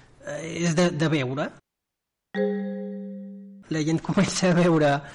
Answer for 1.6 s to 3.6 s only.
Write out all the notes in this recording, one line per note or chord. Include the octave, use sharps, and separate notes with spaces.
G3 G#4 C5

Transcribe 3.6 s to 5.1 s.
La gent comença a veure